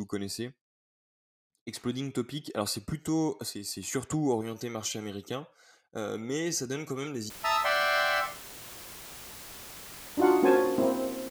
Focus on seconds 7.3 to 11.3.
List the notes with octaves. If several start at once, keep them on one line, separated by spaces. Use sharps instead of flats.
E5 A5 A#5 D#6 E6
D5 E5 F#5 G5 C6
D4 D#4 F4 F#4 F#5
A#3 C#4 F#4 C5 G#5 A5
A#3 C4 E4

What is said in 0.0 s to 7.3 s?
connaissez, Exploding Topic, alors c'est plutôt, c'est surtout orienté marché américain, euh, mais ça donne quand même des